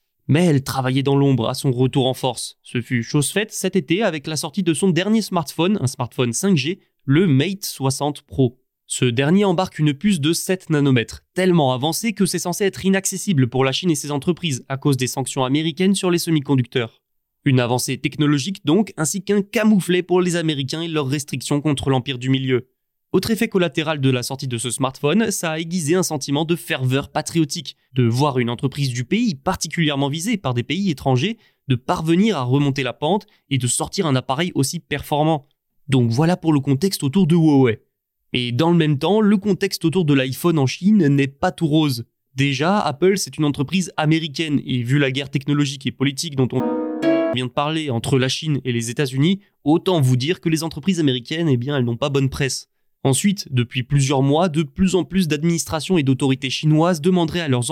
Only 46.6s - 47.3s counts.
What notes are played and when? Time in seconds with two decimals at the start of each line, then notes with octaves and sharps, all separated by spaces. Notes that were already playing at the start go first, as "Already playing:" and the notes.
Already playing: A#3 B3 C#4 D#4 F#4
47.02 C#4 E4